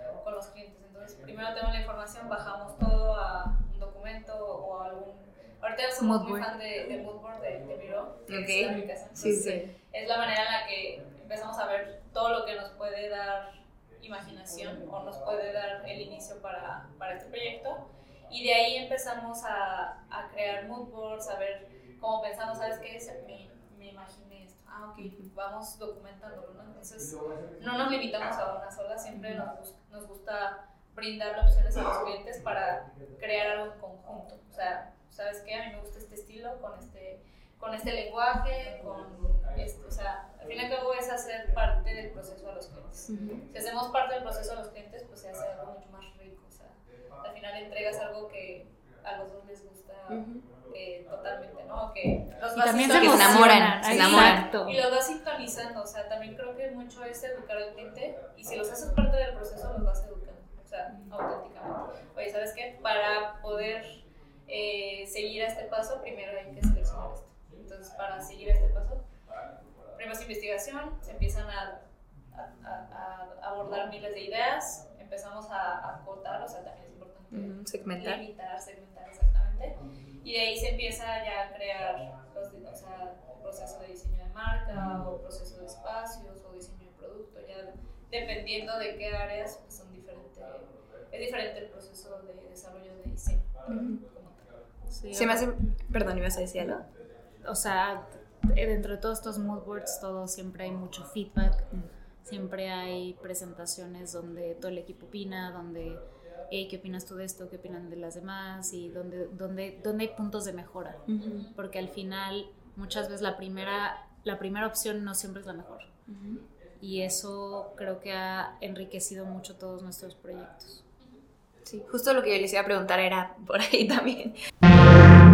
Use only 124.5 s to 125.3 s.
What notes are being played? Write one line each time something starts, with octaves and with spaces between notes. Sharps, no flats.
F#1 F3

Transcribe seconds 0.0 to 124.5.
con los clientes. Entonces, primero tenemos la información, bajamos todo a un documento o a algún... Ahorita somos muy fan de, de Moodboard, de, de Miro, okay. es la aplicación. sí, sí. Es la manera en la que empezamos a ver todo lo que nos puede dar imaginación o nos puede dar el inicio para, para este proyecto. Y de ahí empezamos a, a crear mood boards, a ver cómo pensamos, ¿sabes qué? Me, me imaginé esto. Ah, ok, vamos documentándolo, ¿no? Entonces, no nos limitamos a una sola, siempre nos, nos gusta brindar opciones a los clientes para crear algo en conjunto. O sea, ¿sabes qué? A mí me gusta este estilo con este con este lenguaje, con esto, o sea, al fin y al cabo es hacer parte del proceso a los clientes. Si hacemos parte del proceso a los clientes, pues se hace algo mucho más rico, o sea, al final entregas algo que a los dos les gusta eh, totalmente, ¿no? Que los vas también se enamoran, se enamoran. Y los vas sintonizando, o sea, también creo que mucho es educar al cliente y si los haces parte del proceso los vas educando, o sea, auténticamente. Oye, ¿sabes qué? Para poder eh, seguir a este paso, primero hay que. Entonces, para seguir este paso, primero investigación, se empiezan a, abordar miles de ideas, empezamos a acotar, o sea, también es importante segmentar. limitar, segmentar exactamente, y de ahí se empieza ya a crear los, o sea, el proceso de diseño de marca, o proceso de espacios, o diseño de producto, ya dependiendo de qué áreas, pues son diferentes, es diferente el proceso de desarrollo de diseño. se me hace, perdón, ¿ibas a decir algo? O sea, dentro de todos estos mood boards, todo siempre hay mucho feedback, siempre hay presentaciones donde todo el equipo opina, donde, hey, ¿qué opinas tú de esto? ¿Qué opinan de las demás? Y donde, donde, donde hay puntos de mejora, porque al final muchas veces la primera, la primera opción no siempre es la mejor. Y eso creo que ha enriquecido mucho todos nuestros proyectos. Sí, justo lo que yo les iba a preguntar era por ahí también.